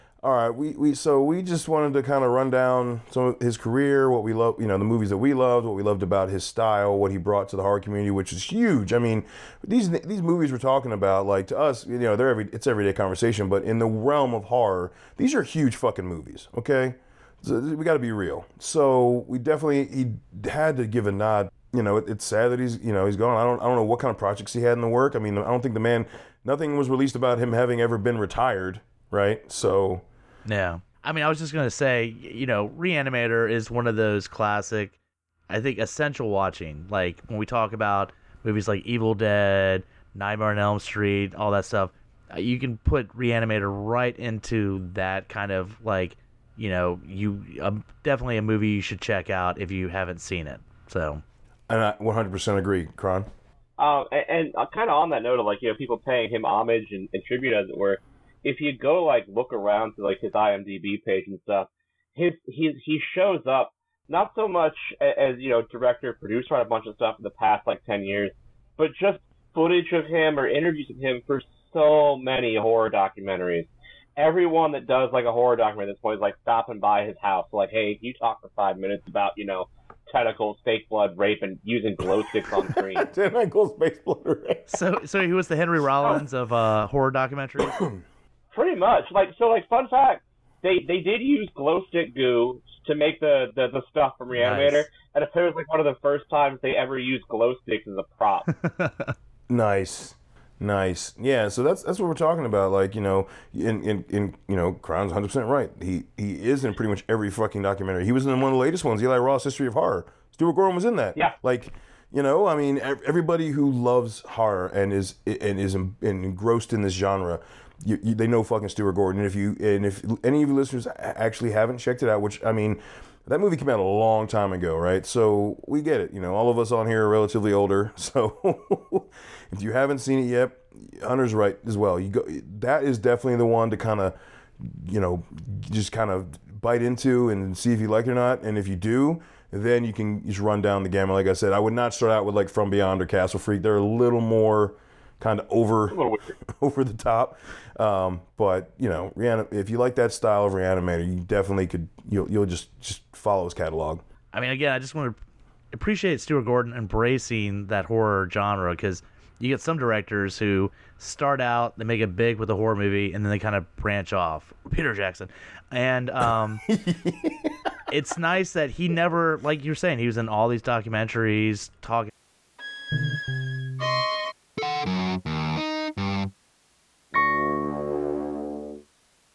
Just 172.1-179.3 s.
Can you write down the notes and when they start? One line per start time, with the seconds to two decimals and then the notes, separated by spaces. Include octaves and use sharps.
172.60 G#6
172.92 B2 D3 D#3
173.28 C3
173.81 D#5 C6 C#6
174.58 A4 F#5
174.86 F#2 F#3
175.26 D#2
175.57 D#4
175.97 G2
177.14 D2 C#6 A#6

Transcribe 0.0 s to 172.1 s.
all right, we, we so we just wanted to kind of run down some of his career, what we love, you know, the movies that we loved, what we loved about his style, what he brought to the horror community, which is huge. I mean, these these movies we're talking about, like to us, you know, they're every it's everyday conversation, but in the realm of horror, these are huge fucking movies. Okay, so we got to be real. So we definitely he had to give a nod. You know, it, it's sad that he's you know he's gone. I don't I don't know what kind of projects he had in the work. I mean, I don't think the man nothing was released about him having ever been retired, right? So Yeah. I mean, I was just going to say, you know, Reanimator is one of those classic, I think, essential watching. Like, when we talk about movies like Evil Dead, Nightmare on Elm Street, all that stuff, uh, you can put Reanimator right into that kind of, like, you know, you um, definitely a movie you should check out if you haven't seen it. So, and I 100% agree, Kron. Uh, and, and uh, kind of on that note of like you know people paying him homage and, and tribute as it were. If you go like look around to like his IMDb page and stuff, his he he shows up not so much as you know director producer on a bunch of stuff in the past like ten years, but just footage of him or interviews of him for so many horror documentaries. Everyone that does like a horror documentary at this point is like stopping by his house, like, hey, can you talk for five minutes about you know tentacles, fake blood, rape, and using glow sticks on screen. Ten Michael Space Blood. so, so he was the Henry Rollins of uh, horror documentaries. Pretty much. Like so like fun fact, they they did use glow stick goo to make the, the, the stuff from Reanimator Nice. and it was like one of the first times they ever used glow sticks as a prop. Nice. Nice. Yeah, so that's that's what we're talking about. Like, you know, in in, in you know, Kron's 100% right. He he is in pretty much every fucking documentary. He was in one of the latest ones, Eli Roth's History of Horror. Stuart Gordon was in that. Yeah. Like, you know, I mean, everybody who loves horror and is and is engrossed in this genre, you, you, they know fucking Stuart Gordon. And if you and if any of you listeners actually haven't checked it out, which I mean, that movie came out a long time ago, right? So we get it. You know, all of us on here are relatively older. So if you haven't seen it yet, Hunter's right as well. You go. That is definitely the one to kind of, you know, just kind of bite into and see if you like it or not. And if you do, then you can just run down the gamut. Like I said, I would not start out with like From Beyond or Castle Freak. They're a little more kind of over over the top. Um, but you know, Reani- if you like that style of reanimator, you definitely could. You'll you'll just just follow his catalog. I mean, again, I just want to appreciate Stuart Gordon embracing that horror genre because you get some directors who start out, they make it big with a horror movie, and then they kind of branch off. Peter Jackson, and um, it's nice that he never, like you're saying, he was in all these documentaries talking